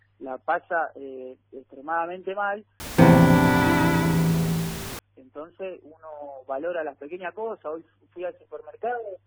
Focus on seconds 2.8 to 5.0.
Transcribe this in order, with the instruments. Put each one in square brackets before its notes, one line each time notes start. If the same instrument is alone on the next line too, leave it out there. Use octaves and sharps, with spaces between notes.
[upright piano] A#1 E2 [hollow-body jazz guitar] A2 C3 [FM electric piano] E3 [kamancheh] D4 E4